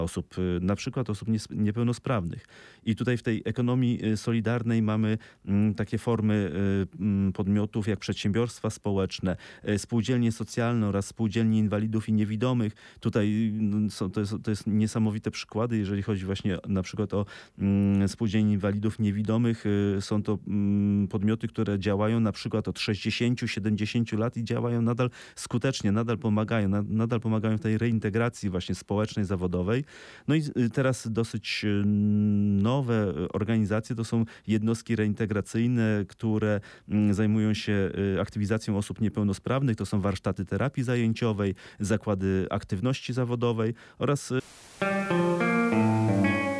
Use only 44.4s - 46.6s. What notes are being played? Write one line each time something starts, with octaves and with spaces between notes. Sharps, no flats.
G3
F3
A#3
A2
G2
C#4